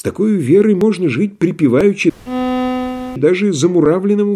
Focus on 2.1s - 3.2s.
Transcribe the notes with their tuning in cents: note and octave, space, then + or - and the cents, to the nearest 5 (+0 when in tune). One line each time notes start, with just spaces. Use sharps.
B3 +45